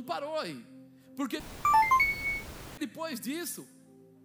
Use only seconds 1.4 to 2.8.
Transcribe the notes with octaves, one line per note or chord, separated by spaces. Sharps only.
D6
A5
C7
C6
C#7